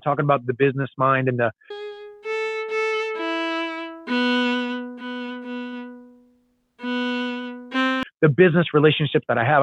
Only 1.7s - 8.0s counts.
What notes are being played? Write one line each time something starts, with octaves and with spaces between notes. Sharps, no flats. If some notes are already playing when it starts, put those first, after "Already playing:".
Already playing: G#4
A4
A4
E4
B3
B3
B3
B3
C4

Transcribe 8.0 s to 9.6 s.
the business relationships that I have.